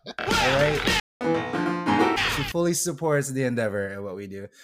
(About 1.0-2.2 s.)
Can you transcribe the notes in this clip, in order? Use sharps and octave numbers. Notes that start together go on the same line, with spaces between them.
E3 B3
B1
D3 F3
F3
G#2 B2 G#3 D#4
A#3 D#4 E4 F#4 G4 A4